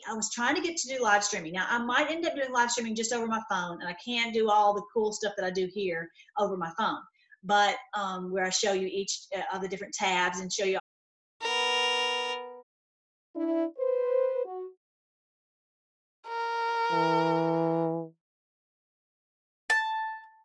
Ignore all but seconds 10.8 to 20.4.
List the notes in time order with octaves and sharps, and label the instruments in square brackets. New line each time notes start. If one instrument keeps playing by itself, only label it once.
[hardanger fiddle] B3 A#4
[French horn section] D4 E4
B4 C5
F#4
[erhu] A#4
[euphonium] E3
[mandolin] A5